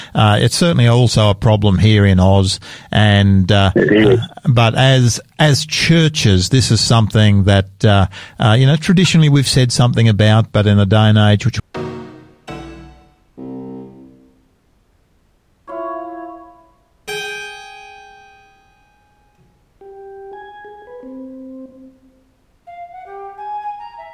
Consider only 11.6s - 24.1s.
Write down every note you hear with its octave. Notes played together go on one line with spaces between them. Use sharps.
F#2 C3 D#3 A#3 D#4 F#4
B1 D3 E4 F#5 E7
C2
E4 F4 C#5
G#4 G5
G4
G#5
G#4
B4
C4
F5
F#5
G4
G#5
G#5
A#5
E5